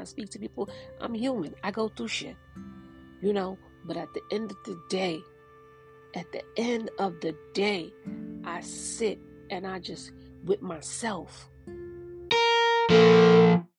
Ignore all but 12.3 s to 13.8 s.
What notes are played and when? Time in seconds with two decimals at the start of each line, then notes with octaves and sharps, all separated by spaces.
12.32 A#4
12.90 F3 A#3 A4